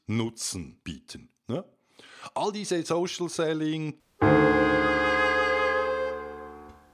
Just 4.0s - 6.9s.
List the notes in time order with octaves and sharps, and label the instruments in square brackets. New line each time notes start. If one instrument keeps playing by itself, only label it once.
[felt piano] D2 D#3 [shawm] G#4 [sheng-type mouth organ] C5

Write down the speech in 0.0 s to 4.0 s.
Nutzen bieten. Ne? All diese Social Selling